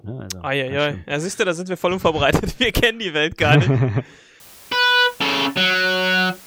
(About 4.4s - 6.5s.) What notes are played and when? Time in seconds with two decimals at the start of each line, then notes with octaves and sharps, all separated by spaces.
4.72 B4
5.21 C#3 A4
5.57 F#3